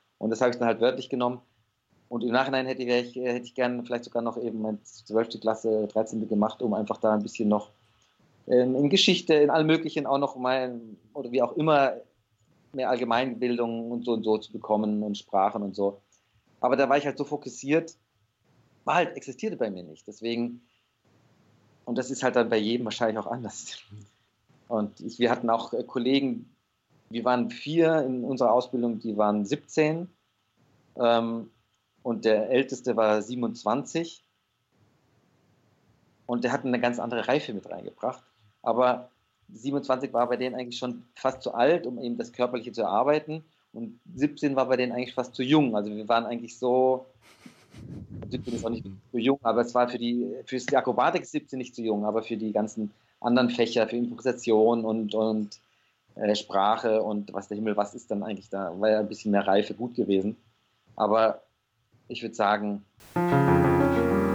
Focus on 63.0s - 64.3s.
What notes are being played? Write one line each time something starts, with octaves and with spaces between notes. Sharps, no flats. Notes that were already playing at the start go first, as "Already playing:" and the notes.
F3
C#3
F2
F2
C#4
A#3
G3